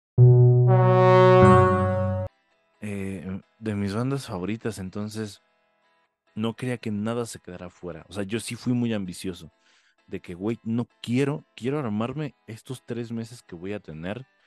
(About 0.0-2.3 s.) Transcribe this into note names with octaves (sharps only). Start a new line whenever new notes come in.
B2
F#3
G2 C#5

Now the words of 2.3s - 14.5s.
Eh, de mis bandas favoritas, entonces no quería que nada se quedara fuera. O sea, yo sí fui muy ambicioso de que, güey, no quiero, quiero armarme estos tres meses que voy a tener,